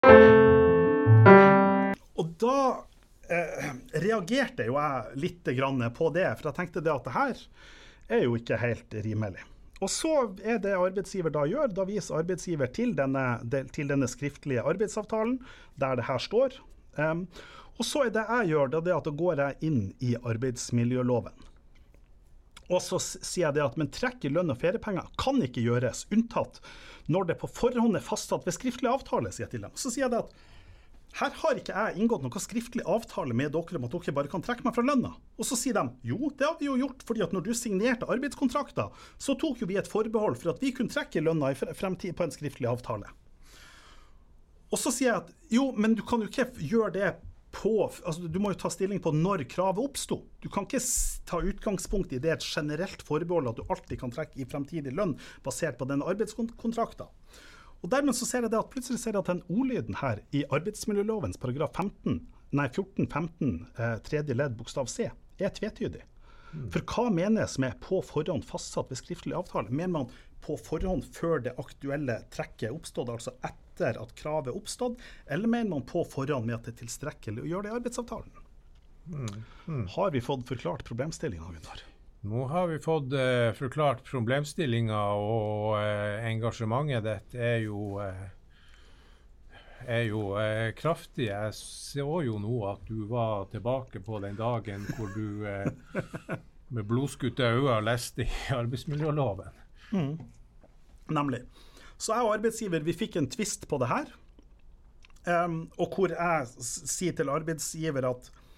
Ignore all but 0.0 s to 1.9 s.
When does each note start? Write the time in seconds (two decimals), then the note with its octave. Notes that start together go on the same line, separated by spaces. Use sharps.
0.03 C4
0.09 E2 A3
0.28 C3
0.47 E2
0.67 E3
0.87 D4
1.06 A2
1.26 D3 G3
1.45 C4
1.65 C4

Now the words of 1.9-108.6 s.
og da eh, reagerte jo jeg litt på det, for jeg tenkte det at det her er jo ikke helt rimelig. Og så er det arbeidsgiver da gjør, da viser arbeidsgiver til denne, til denne skriftlige arbeidsavtalen, der det her står. Um, og så er det jeg gjør, det er at da går jeg inn i arbeidsmiljøloven. Og så sier jeg det at men trekk i lønn og feriepenger kan ikke gjøres, unntatt når det på forhånd er fastsatt ved skriftlig avtale, sier jeg til dem. Så sier jeg det at her har ikke jeg inngått noen skriftlig avtale med dere om at dere bare kan trekke meg fra lønna. Og så sier de jo, det har vi jo gjort, fordi at når du signerte arbeidskontrakter, så tok jo vi et forbehold for at vi kunne trekke lønna i fre- fremtid på en skriftlig avtale. Og så sier jeg at jo, men du kan jo ikke gjøre det på altså Du må jo ta stilling på når kravet oppsto. Du kan ikke ta utgangspunkt i det et generelt forbehold at du alltid kan trekke i fremtidig lønn basert på den arbeidskontrakten. Og dermed så ser jeg det at plutselig ser jeg at den ordlyden her i arbeidsmiljølovens paragraf 15, nei 14-15 eh, tredje ledd bokstav c er tvetydig. For hva menes med 'på forhånd fastsatt ved skriftlig avtale'? Mener man på forhånd før det aktuelle trekket er oppstått, altså etter at kravet er oppstått, eller mener man på forhånd med at det er tilstrekkelig å gjøre det i arbeidsavtalen? Har vi fått forklart problemstillinga, Gunnar? Nå har vi fått eh, forklart problemstillinga, og eh, engasjementet ditt er jo eh, er jo eh, kraftig. Jeg så jo nå at du var tilbake på den dagen hvor du eh, med blodskutte øyne leste i arbeidsmiljøloven. Nemlig. Så jeg og arbeidsgiver vi fikk en tvist på det her. Um, og hvor jeg sier til arbeidsgiver at